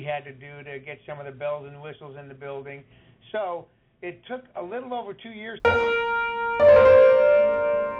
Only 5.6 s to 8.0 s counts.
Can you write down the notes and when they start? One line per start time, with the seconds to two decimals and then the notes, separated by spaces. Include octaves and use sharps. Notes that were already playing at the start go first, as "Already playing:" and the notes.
5.65 A#4
6.60 D5
6.68 C5
6.76 A#4
6.85 C5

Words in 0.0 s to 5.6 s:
had to do to get some of the bells and whistles in the building. So it took a little over two years